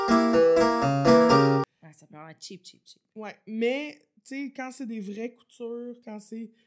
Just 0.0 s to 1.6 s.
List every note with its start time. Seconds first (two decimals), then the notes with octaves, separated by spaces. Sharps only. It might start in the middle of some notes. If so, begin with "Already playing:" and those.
Already playing: G4 A#4
0.08 A#3 E4
0.33 E3
0.57 A#3 E4
0.82 C#3
1.05 E3 A#3 E4
1.29 C#3 G4 A#4